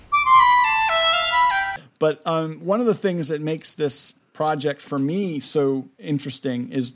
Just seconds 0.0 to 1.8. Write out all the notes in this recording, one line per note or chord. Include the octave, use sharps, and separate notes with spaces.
D6
C6
B5
A5
E5
F5
B5
G5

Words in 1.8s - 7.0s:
But um, one of the things that makes this project for me so interesting is